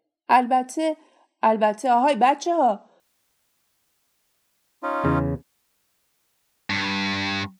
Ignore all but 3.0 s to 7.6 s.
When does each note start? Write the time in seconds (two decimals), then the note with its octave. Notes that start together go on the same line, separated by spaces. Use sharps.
4.83 C#4 D#4 F4
5.04 E2 C#3
6.70 G2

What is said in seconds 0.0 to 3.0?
البته البته آهای بچه ها